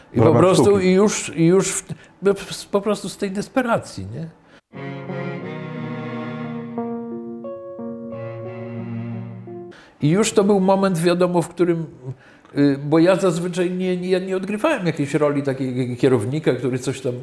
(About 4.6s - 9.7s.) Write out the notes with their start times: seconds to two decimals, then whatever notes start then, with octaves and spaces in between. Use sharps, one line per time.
4.75 C#3 F3 F#3
5.09 C#3 F3 F#3
5.43 B2 D#3 F#3
5.77 A#3
6.10 A#3
6.44 A#3
6.78 A#3
7.12 F4
7.44 C#5
7.79 A#3
8.12 A#2 C#5
8.45 A#2 F#4
8.79 F#3
9.14 F#3
9.47 F4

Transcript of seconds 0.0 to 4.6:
I po prostu, sztuki. i już, i już w, po prostu z tej desperacji, nie?